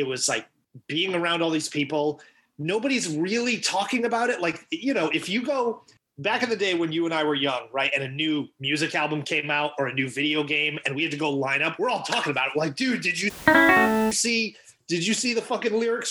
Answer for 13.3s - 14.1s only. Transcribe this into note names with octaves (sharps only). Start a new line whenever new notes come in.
D#4
C#4 E4
F#4
A3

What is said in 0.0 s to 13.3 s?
it was like being around all these people. Nobody's really talking about it. Like you know, if you go back in the day when you and I were young, right, and a new music album came out or a new video game, and we had to go line up, we're all talking about it. Like, dude, did you